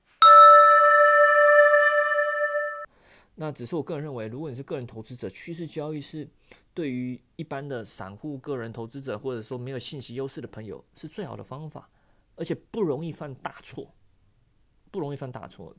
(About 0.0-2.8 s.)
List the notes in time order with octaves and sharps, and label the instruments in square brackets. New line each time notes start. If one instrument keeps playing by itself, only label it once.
[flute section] D5 [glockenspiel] E6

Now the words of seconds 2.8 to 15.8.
那只是我个人认为，如果你是个人投资者，趋势交易是对于一般的散户、个人投资者，或者说没有信息优势的朋友，是最好的方法，而且不容易犯大错，不容易犯大错。